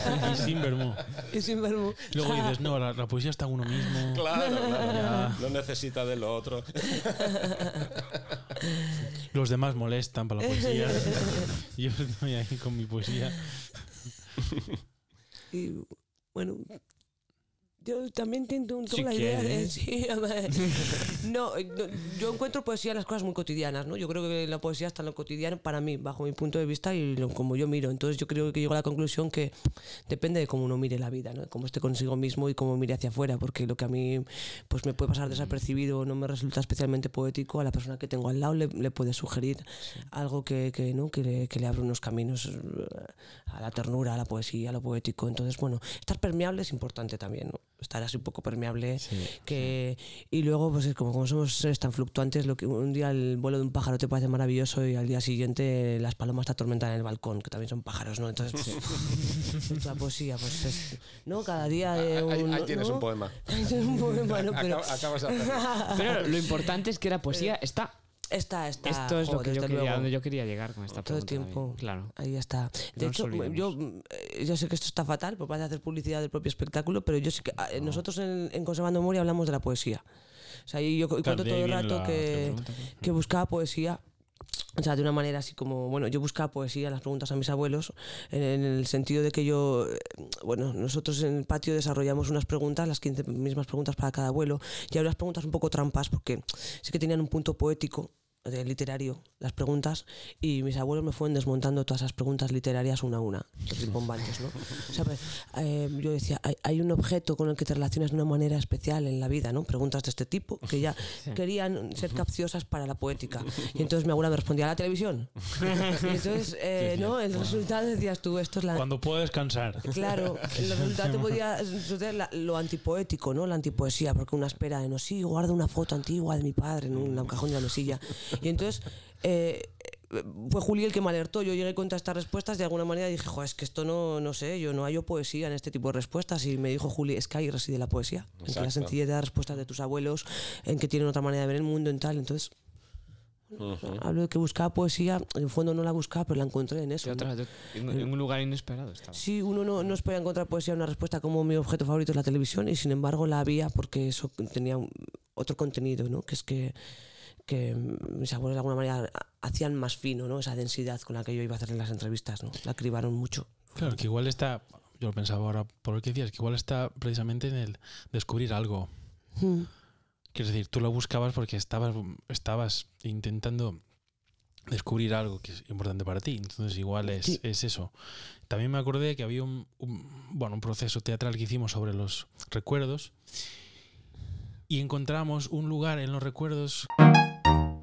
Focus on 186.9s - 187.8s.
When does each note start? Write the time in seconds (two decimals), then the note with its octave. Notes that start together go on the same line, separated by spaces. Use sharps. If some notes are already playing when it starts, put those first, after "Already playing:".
Already playing: A#5
186.99 D#3 F#3 A#3
187.14 G#5
187.45 D#2 A#5